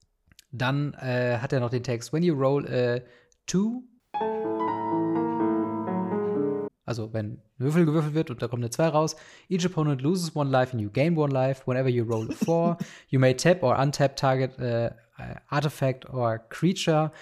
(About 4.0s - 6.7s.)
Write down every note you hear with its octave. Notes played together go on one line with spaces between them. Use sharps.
G#5
A3 A5
A2
B5
A2 A#5
E3
A#3 A#5
A2
A2
F#3
G#3
D3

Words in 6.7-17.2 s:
also wenn ein Würfel gewürfelt wird und da kommt eine 2 raus, each opponent loses one life and you gain one life. Whenever you roll a 4, you may tap or untap target uh, uh, artifact or creature.